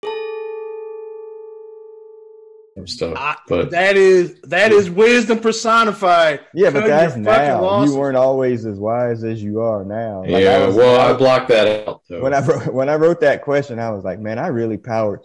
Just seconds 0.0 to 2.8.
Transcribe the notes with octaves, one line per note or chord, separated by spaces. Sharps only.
G#4 A4 A5